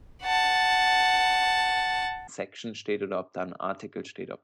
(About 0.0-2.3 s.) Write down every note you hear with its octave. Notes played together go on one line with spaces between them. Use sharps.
F#5 A5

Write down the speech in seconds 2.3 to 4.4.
Section steht oder ob da ein Artikel steht, ob